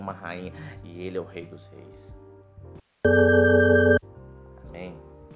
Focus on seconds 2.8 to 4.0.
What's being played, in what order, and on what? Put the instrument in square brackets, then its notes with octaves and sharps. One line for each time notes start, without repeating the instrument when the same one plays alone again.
[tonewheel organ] F#2 B3 G#4 A4 D5 G6